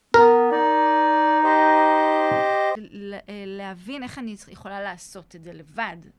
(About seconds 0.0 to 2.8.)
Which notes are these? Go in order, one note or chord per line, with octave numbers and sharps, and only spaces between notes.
B3 A#4
D#4 D5
G4 C5 D#5